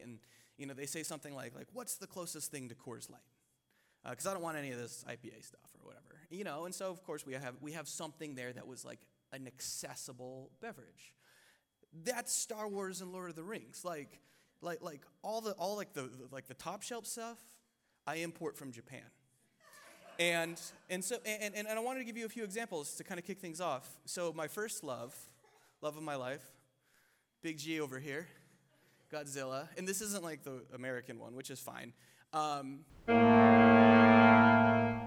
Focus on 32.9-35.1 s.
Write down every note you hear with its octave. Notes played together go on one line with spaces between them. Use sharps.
A2 A#3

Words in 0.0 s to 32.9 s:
and, you know, they say something like, like, what's the closest thing to Coors Light? Because uh, I don't want any of this IPA stuff or whatever, you know. And so, of course, we have we have something there that was like an accessible beverage. That's Star Wars and Lord of the Rings, like like like all the all like the, the like the top shelf stuff. I import from Japan. And, and so and, and, and I wanted to give you a few examples to kind of kick things off. So my first love, love of my life, Big G over here, Godzilla. And this isn't like the American one, which is fine. Um,